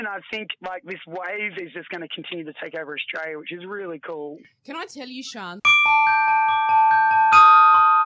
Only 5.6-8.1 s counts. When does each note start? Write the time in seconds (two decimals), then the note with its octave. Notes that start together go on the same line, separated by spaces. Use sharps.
5.65 D6 D7
5.86 A5
6.07 G6
6.28 A5
6.49 D6
6.69 A5
6.91 G6
7.11 A5
7.32 D#6 F6 D#7
7.54 F6
7.74 C6